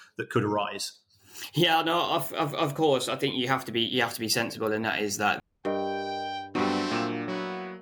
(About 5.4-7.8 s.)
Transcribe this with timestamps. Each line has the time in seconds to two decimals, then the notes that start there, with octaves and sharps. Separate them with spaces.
5.65 G2 G4 A#4 D#5 G5
6.55 G2 F#3 G3 A3 B3 C4 D4
6.91 A#2 A#3 E7
7.28 F#3 B3 E4 F#4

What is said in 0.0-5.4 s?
that could arise? Yeah, no, of, of, of, course. I think you have to be you have to be sensible, and that is that